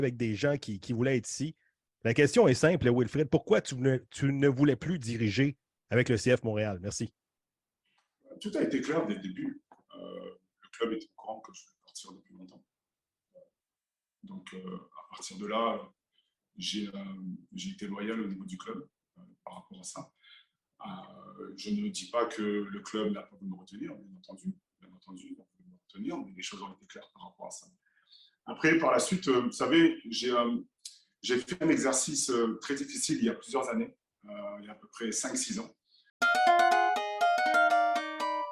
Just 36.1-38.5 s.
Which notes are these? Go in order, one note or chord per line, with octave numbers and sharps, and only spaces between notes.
D#5 F5
F#5
F4
F#5
G#4 F#5
G#4 D#5
D#5 F5
F#5
D#4
F5
D5 F5
D#4 D6
D5 B5